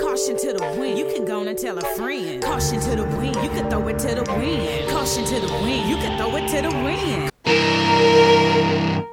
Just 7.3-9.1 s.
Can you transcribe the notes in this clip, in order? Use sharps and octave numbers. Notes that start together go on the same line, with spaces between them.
G2 E3 A#4